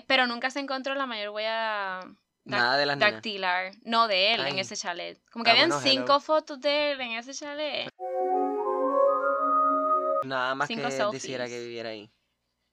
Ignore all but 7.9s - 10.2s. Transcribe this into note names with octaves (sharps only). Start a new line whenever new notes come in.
F#4 C5 F#5
C#4
G#4 G#5
F#4
A#5
C#4 C5 C6
C5 C#5 C#6
C5 D#6
F6
C#4
D#5 D#6
C#4
F#4
C#5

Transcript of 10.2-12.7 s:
Nada más que Cinco él selfies. decidiera que viviera ahí.